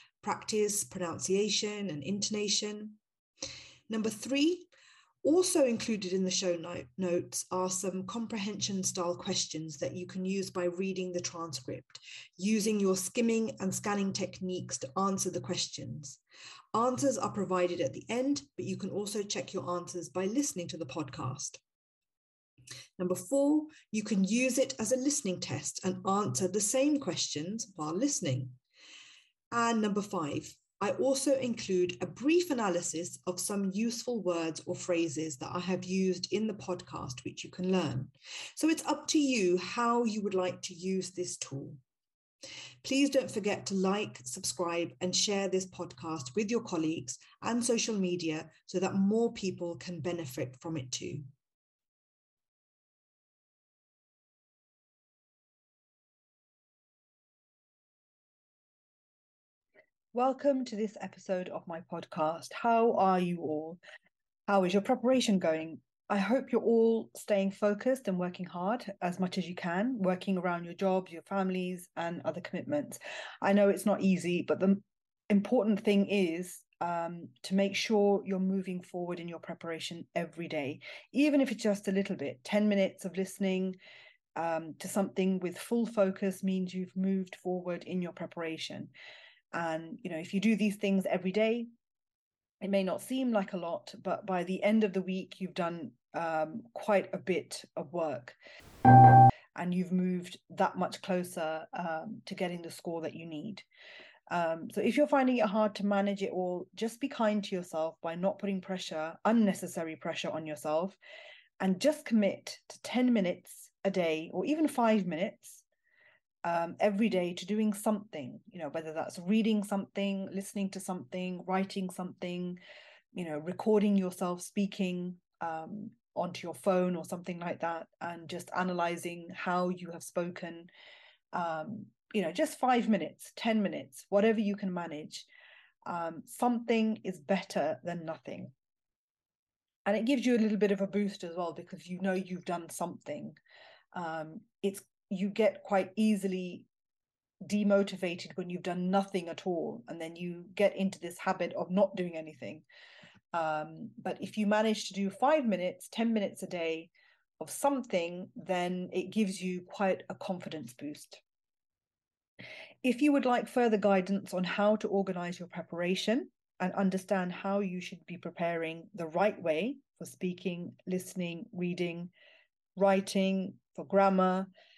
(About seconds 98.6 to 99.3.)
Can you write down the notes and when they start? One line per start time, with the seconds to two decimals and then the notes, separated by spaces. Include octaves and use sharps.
98.85 B2 G5
99.04 G5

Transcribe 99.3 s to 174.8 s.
and you've moved that much closer um, to getting the score that you need. Um, so if you're finding it hard to manage it all, just be kind to yourself by not putting pressure, unnecessary pressure on yourself, and just commit to 10 minutes a day or even five minutes um, every day to doing something, you know, whether that's reading something, listening to something, writing something, you know, recording yourself speaking um, onto your phone or something like that, and just analyzing how you have spoken. Um, you know, just five minutes, 10 minutes, whatever you can manage. Um, something is better than nothing. And it gives you a little bit of a boost as well because you know you've done something. Um, it's you get quite easily demotivated when you've done nothing at all and then you get into this habit of not doing anything. Um, but if you manage to do five minutes ten minutes a day of something then it gives you quite a confidence boost. If you would like further guidance on how to organize your preparation and understand how you should be preparing the right way for speaking listening reading writing for grammar